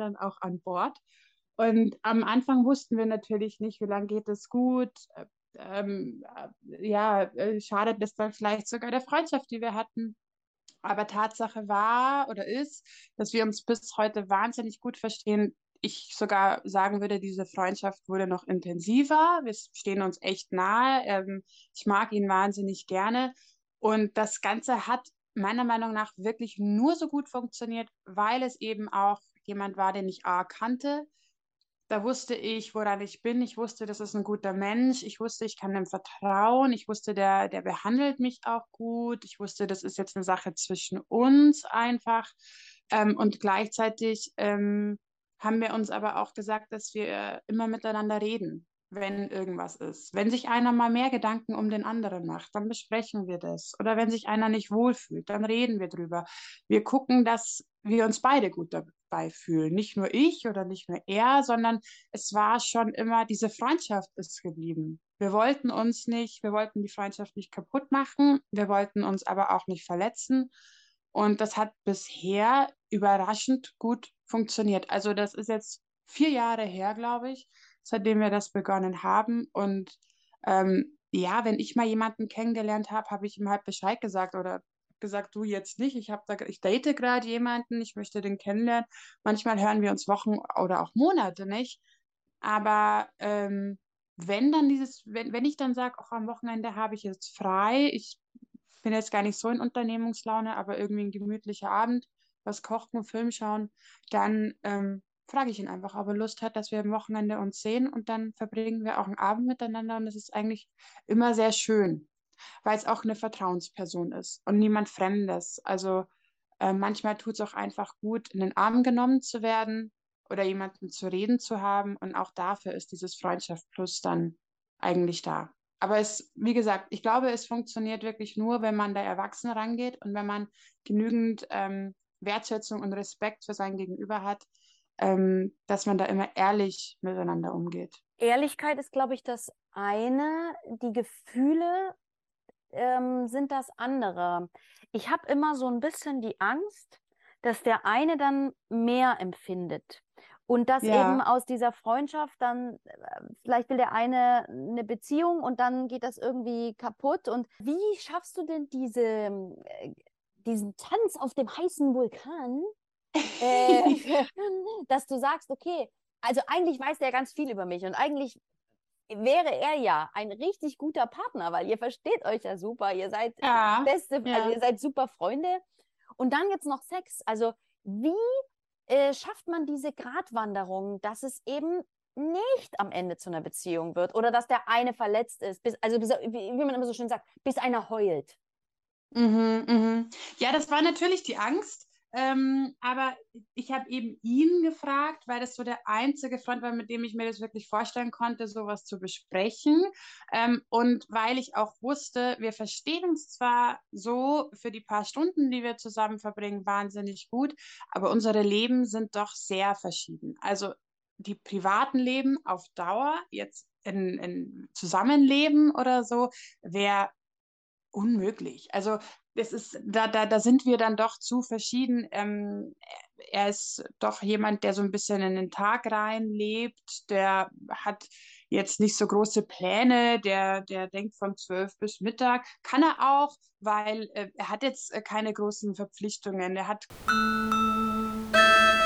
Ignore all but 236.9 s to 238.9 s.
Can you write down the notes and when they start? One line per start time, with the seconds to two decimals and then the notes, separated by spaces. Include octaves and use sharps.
237.08 A3 E6 F#6
237.52 E6
238.34 E5 G6 A6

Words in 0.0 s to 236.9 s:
dann auch an Bord. Und am Anfang wussten wir natürlich nicht, wie lange geht es gut. Ähm, äh, ja, äh, schadet es dann vielleicht sogar der Freundschaft, die wir hatten. Aber Tatsache war oder ist, dass wir uns bis heute wahnsinnig gut verstehen. Ich sogar sagen würde, diese Freundschaft wurde noch intensiver. Wir stehen uns echt nahe. Ähm, ich mag ihn wahnsinnig gerne. Und das Ganze hat meiner Meinung nach wirklich nur so gut funktioniert, weil es eben auch jemand war, den ich A kannte, da wusste ich, woran ich bin. Ich wusste, das ist ein guter Mensch. Ich wusste, ich kann ihm vertrauen. Ich wusste, der, der behandelt mich auch gut. Ich wusste, das ist jetzt eine Sache zwischen uns einfach. Ähm, und gleichzeitig ähm, haben wir uns aber auch gesagt, dass wir immer miteinander reden wenn irgendwas ist. Wenn sich einer mal mehr Gedanken um den anderen macht, dann besprechen wir das. Oder wenn sich einer nicht wohlfühlt, dann reden wir drüber. Wir gucken, dass wir uns beide gut dabei fühlen. Nicht nur ich oder nicht nur er, sondern es war schon immer, diese Freundschaft ist geblieben. Wir wollten uns nicht, wir wollten die Freundschaft nicht kaputt machen, wir wollten uns aber auch nicht verletzen. Und das hat bisher überraschend gut funktioniert. Also das ist jetzt vier Jahre her, glaube ich seitdem wir das begonnen haben. Und ähm, ja, wenn ich mal jemanden kennengelernt habe, habe ich ihm halt Bescheid gesagt oder gesagt, du jetzt nicht, ich habe da, ich date gerade jemanden, ich möchte den kennenlernen. Manchmal hören wir uns Wochen oder auch Monate nicht. Aber ähm, wenn dann dieses, wenn, wenn ich dann sage, auch am Wochenende habe ich jetzt frei, ich bin jetzt gar nicht so in Unternehmungslaune, aber irgendwie ein gemütlicher Abend, was kochen, Film schauen, dann ähm, frage ich ihn einfach, ob er Lust hat, dass wir am Wochenende uns sehen und dann verbringen wir auch einen Abend miteinander und es ist eigentlich immer sehr schön, weil es auch eine Vertrauensperson ist und niemand Fremdes. Also äh, manchmal tut es auch einfach gut, in den Arm genommen zu werden oder jemanden zu reden zu haben und auch dafür ist dieses Freundschaft Plus dann eigentlich da. Aber es, wie gesagt, ich glaube, es funktioniert wirklich nur, wenn man da erwachsen rangeht und wenn man genügend ähm, Wertschätzung und Respekt für sein Gegenüber hat, ähm, dass man da immer ehrlich miteinander umgeht. Ehrlichkeit ist, glaube ich, das eine, die Gefühle ähm, sind das andere. Ich habe immer so ein bisschen die Angst, dass der eine dann mehr empfindet. Und dass Ja. eben aus dieser Freundschaft dann, äh, vielleicht will der eine eine Beziehung und dann geht das irgendwie kaputt. Und wie schaffst du denn diese, äh, diesen Tanz auf dem heißen Vulkan, äh, dass du sagst, okay, also eigentlich weiß der ganz viel über mich und eigentlich wäre er ja ein richtig guter Partner, weil ihr versteht euch ja super, ihr seid Ja, beste, also ja. ihr seid super Freunde. Und dann jetzt noch Sex. Also wie äh, schafft man diese Gratwanderung, dass es eben nicht am Ende zu einer Beziehung wird oder dass der eine verletzt ist, bis, also bis, wie, wie man immer so schön sagt, bis einer heult. Mhm, mhm. Ja, das war natürlich die Angst. Ähm, aber ich habe eben ihn gefragt, weil das so der einzige Freund war, mit dem ich mir das wirklich vorstellen konnte, sowas zu besprechen. Ähm, und weil ich auch wusste, wir verstehen uns zwar so für die paar Stunden, die wir zusammen verbringen, wahnsinnig gut, aber unsere Leben sind doch sehr verschieden. Also die privaten Leben auf Dauer, jetzt in, in Zusammenleben oder so, wäre unmöglich. Also das ist, da, da, da sind wir dann doch zu verschieden. Ähm, er ist doch jemand, der so ein bisschen in den Tag reinlebt, der hat jetzt nicht so große Pläne, der, der denkt von zwölf bis Mittag. Kann er auch, weil äh, er hat jetzt äh, keine großen Verpflichtungen. Er hat